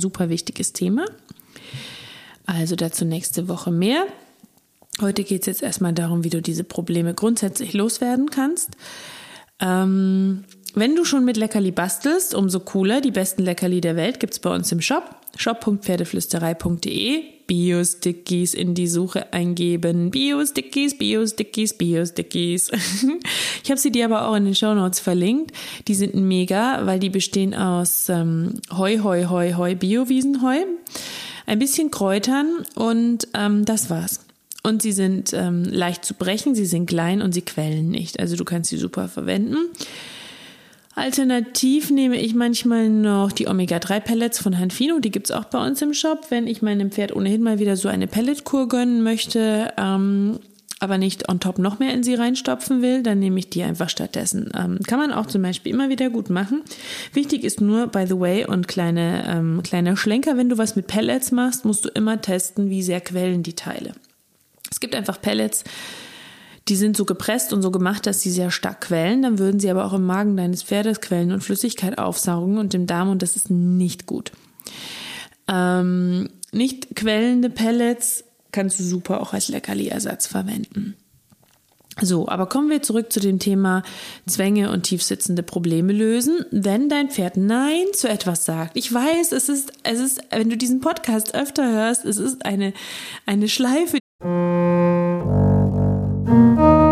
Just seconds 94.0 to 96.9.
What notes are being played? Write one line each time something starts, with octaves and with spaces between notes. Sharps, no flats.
F3
G1
G1
B2 A#3
D#2 D#4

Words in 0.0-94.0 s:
super wichtiges Thema. Also dazu nächste Woche mehr. Heute geht es jetzt erstmal darum, wie du diese Probleme grundsätzlich loswerden kannst. Ähm, wenn du schon mit Leckerli bastelst, umso cooler. Die besten Leckerli der Welt gibt's bei uns im Shop. shop.pferdeflüsterei.de Bio-Stickies in die Suche eingeben. Bio-Stickies, Bio-Stickies, Bio-Stickies. ich habe sie dir aber auch in den Show Notes verlinkt. Die sind mega, weil die bestehen aus ähm, Heu, Heu, Heu, Heu, Bio-Wiesenheu ein bisschen Kräutern und ähm, das war's. Und sie sind ähm, leicht zu brechen, sie sind klein und sie quellen nicht. Also du kannst sie super verwenden. Alternativ nehme ich manchmal noch die Omega-3-Pellets von Hanfino, die gibt's auch bei uns im Shop. Wenn ich meinem Pferd ohnehin mal wieder so eine Pelletkur gönnen möchte, ähm, aber nicht on top noch mehr in sie reinstopfen will, dann nehme ich die einfach stattdessen. Ähm, kann man auch zum Beispiel immer wieder gut machen. Wichtig ist nur, by the way, und kleine, ähm, kleiner Schlenker, wenn du was mit Pellets machst, musst du immer testen, wie sehr quellen die Teile. Es gibt einfach Pellets, die sind so gepresst und so gemacht, dass sie sehr stark quellen. Dann würden sie aber auch im Magen deines Pferdes quellen und Flüssigkeit aufsaugen und im Darm und das ist nicht gut. Ähm, nicht quellende Pellets kannst du super auch als Leckerli-Ersatz verwenden. So, aber kommen wir zurück zu dem Thema Zwänge und tiefsitzende Probleme lösen. Wenn dein Pferd Nein zu etwas sagt, ich weiß, es ist, es ist, wenn du diesen Podcast öfter hörst, es ist eine, eine Schleife,